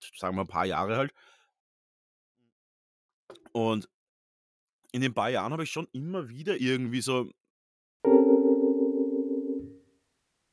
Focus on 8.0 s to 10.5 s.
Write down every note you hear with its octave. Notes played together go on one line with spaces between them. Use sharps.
C4 C#4 G4 A4 A#4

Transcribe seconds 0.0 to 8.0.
sage mal ein paar Jahre halt. Und in den paar Jahren habe ich schon immer wieder irgendwie so